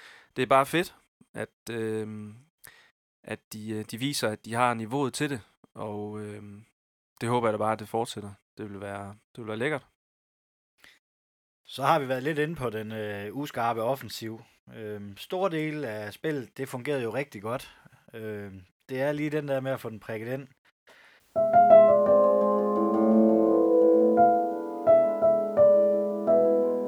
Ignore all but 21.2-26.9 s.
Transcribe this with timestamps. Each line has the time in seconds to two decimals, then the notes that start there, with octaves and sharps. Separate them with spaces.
21.36 G#3 E5
21.53 G#3 F5
21.70 F4 E5
21.88 G#3 D5
22.06 C4 D5
22.24 G#3
22.41 G#3
22.58 F4
22.76 A2
22.94 A2
23.11 A2
23.29 F3
23.46 B3
23.64 B3
23.81 A2
23.99 B3
24.17 G#4 F5
24.34 D4
24.52 D4
24.70 G#4
24.87 G#4 E5
25.04 G#3
25.22 G#3 E5
25.40 G#4
25.57 G#3 D5
25.75 E4
25.92 E4
26.10 E4
26.27 B2 E5
26.45 E4
26.63 G#3